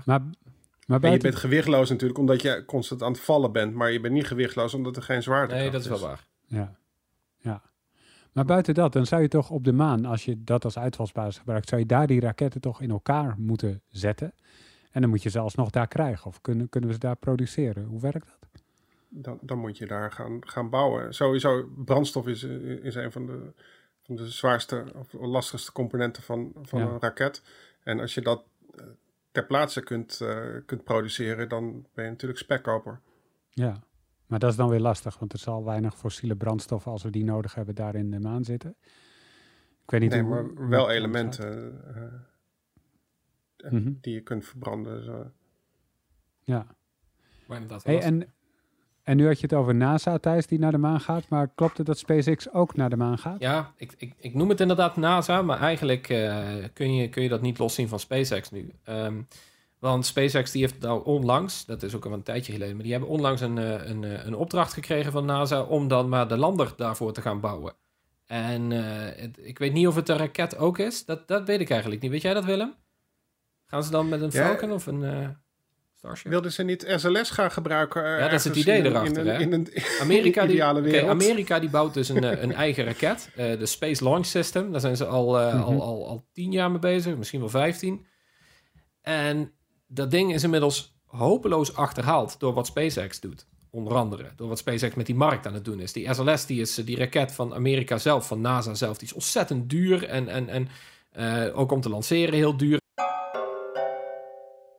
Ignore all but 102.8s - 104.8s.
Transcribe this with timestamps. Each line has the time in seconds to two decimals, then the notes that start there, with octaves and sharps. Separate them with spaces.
102.98 C#5 F#5 G#5 A5 D6 D#6
103.34 G4 G#4 B4 C5 D#5
103.75 C5 C#5 E5 G5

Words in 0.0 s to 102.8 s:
Maar, maar je bent gewichtloos natuurlijk omdat je constant aan het vallen bent. Maar je bent niet gewichtloos omdat er geen zwaartekracht Nee, dat is wel waar. Ja. ja. Maar buiten dat, dan zou je toch op de maan, als je dat als uitvalsbasis gebruikt, zou je daar die raketten toch in elkaar moeten zetten. En dan moet je ze alsnog daar krijgen. Of kunnen, kunnen we ze daar produceren? Hoe werkt dat? Dan, dan moet je daar gaan, gaan bouwen. Sowieso, brandstof is, is een van de, van de zwaarste of lastigste componenten van, van Ja. een raket. En als je dat eh, ter plaatse kunt, eh, kunt produceren, dan ben je natuurlijk spekkoper. Ja. Maar dat is dan weer lastig, want er zal weinig fossiele brandstoffen als we die nodig hebben daar in de maan zitten. Ik weet niet Nee, hoe- maar hoe wel elementen eh, Mhm. die je kunt verbranden. Zo. Ja. Maar inderdaad, Hey, en, en nu had je het over NASA, Thijs, die naar de maan gaat. Maar klopt het dat SpaceX ook naar de maan gaat? Ja, ik, ik, ik noem het inderdaad NASA, maar eigenlijk eh, kun, je, kun je dat niet loszien van SpaceX nu. Ehm, want SpaceX die heeft nou onlangs, dat is ook al een tijdje geleden, maar die hebben onlangs een, eh, een, eh, een opdracht gekregen van NASA om dan maar de lander daarvoor te gaan bouwen. En eh, het- ik weet niet of het een raket ook is, dat, dat weet ik eigenlijk niet. Weet jij dat Willem? Gaan ze dan met een Ja. Falcon of een eh, Starship? Wilden ze niet SLS gaan gebruiken? eh, Ja, dat is het idee in erachter, In hè? in een, Amerika, die, ideale oké, wereld. Amerika die bouwt dus een, eh, een eigen raket. eh, de Space Launch System. Daar zijn ze al, eh, Mhm. al, al, al tien jaar mee bezig. Misschien wel vijftien. En dat ding is inmiddels hopeloos achterhaald door wat SpaceX doet. Onder andere. Door wat SpaceX met die markt aan het doen is. Die SLS, die is die raket van Amerika zelf, van NASA zelf. Die is ontzettend duur. En, en, en ook om te lanceren heel duur.